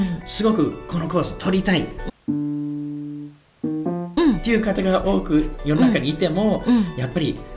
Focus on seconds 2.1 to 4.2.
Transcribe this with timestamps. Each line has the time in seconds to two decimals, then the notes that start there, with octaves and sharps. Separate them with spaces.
2.28 D3
3.63 D#3
3.86 F3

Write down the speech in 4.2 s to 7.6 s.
ていう方が多く世の中にいても、やっぱり